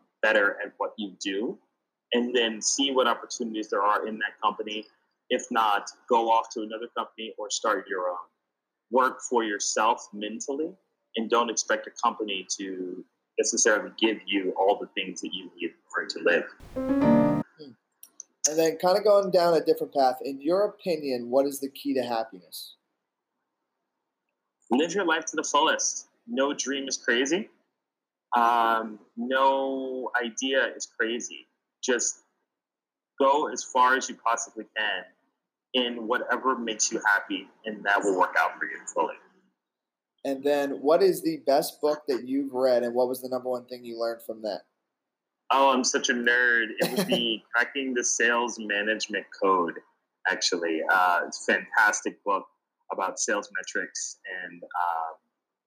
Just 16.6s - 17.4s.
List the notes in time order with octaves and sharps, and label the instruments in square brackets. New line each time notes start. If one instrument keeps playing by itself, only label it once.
[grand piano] C4
C#4
[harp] C3 D#3 G3 A#3 [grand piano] D4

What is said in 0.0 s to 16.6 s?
better at what you do, and then see what opportunities there are in that company. If not, go off to another company or start your own. Work for yourself mentally, and don't expect a company to necessarily give you all the things that you need for to live.